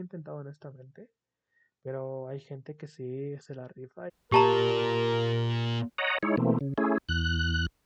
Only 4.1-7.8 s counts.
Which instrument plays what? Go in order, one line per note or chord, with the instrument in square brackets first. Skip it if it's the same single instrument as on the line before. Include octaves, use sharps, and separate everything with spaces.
[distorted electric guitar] A#2 [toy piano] G4 A5 A#5 [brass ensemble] A#4
[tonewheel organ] C#5 D#5 F#5 A#5
G#3 D#4 E4 C#5
B2 E3 A3 A#3 C4
C#3
A3 C#4 E4 G#4
E2 F#6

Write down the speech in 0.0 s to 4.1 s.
he intentado honestamente, pero hay gente que sí se la rifa